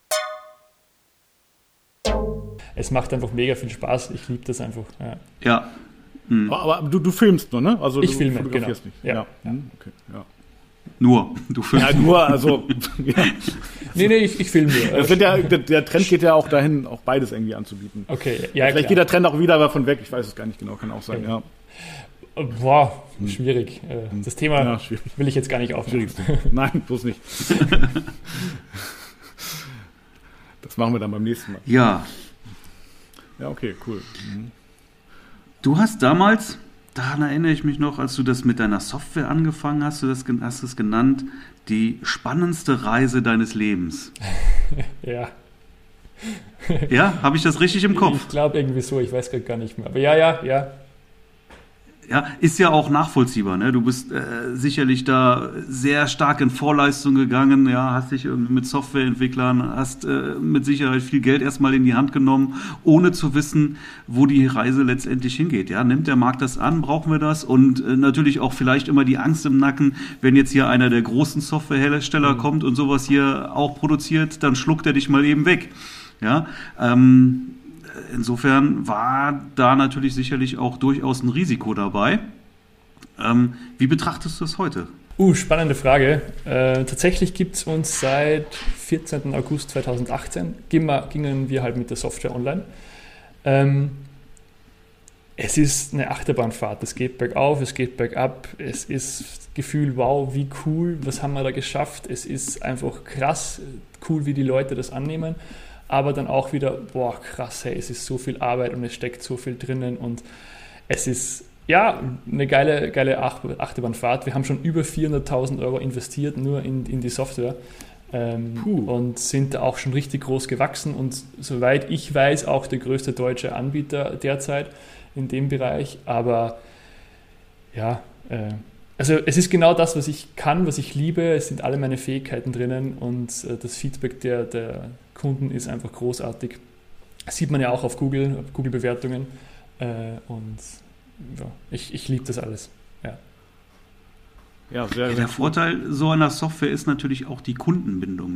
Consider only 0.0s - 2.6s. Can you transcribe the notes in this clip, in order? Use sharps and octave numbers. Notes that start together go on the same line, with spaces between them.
D#5 F#5 C6 C#6 A6 C7
G#1 G#3 A3 C5